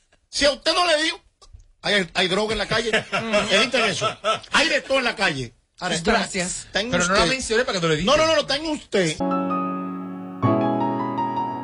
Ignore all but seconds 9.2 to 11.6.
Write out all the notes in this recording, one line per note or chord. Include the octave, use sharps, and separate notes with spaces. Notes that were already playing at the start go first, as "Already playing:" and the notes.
Already playing: F#3 C#4 E4 G#5
E6
D#6
B2 G#3 C#4 E4 C#6
G#5
A#5
B5
A#5
A#5